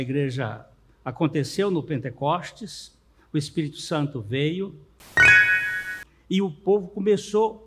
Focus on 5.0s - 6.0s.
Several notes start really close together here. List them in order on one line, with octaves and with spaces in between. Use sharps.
A#6 F#6 C#7 D#7 G#6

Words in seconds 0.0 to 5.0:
igreja aconteceu no Pentecostes, o Espírito Santo veio